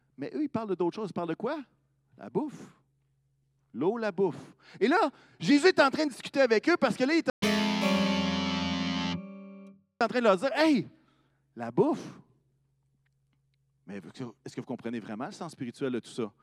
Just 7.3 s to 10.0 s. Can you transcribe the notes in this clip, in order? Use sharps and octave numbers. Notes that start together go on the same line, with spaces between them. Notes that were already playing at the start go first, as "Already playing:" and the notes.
F2 G#3 A4 D#5 E5
G3 C#4